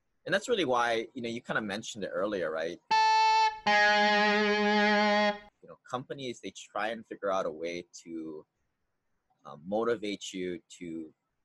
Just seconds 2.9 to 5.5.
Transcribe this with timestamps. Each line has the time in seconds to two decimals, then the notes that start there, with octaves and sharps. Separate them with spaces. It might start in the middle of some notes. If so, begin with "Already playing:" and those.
2.91 A4
3.67 G#3